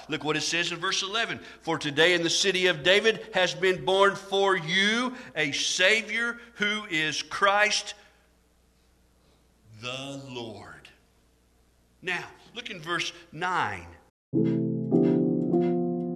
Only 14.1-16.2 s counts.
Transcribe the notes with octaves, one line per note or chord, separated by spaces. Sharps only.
C3 E3 A3
D3 F3 B3 E4 G4
F3 B3 F4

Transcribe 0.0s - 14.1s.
Look what it says in verse 11. For today in the city of David has been born for you a Savior who is Christ the Lord. Now, look in verse 9.